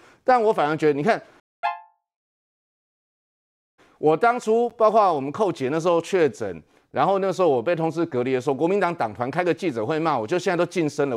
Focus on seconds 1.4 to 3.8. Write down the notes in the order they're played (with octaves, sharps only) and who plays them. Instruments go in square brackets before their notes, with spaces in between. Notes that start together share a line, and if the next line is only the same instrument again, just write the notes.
[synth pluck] F5 G#5 A5 C6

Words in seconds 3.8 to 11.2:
我当初包括我们寇姐那时候确诊，然后那时候我被通知隔离的时候，国民党党团开个记者会骂我，就现在都晋升了。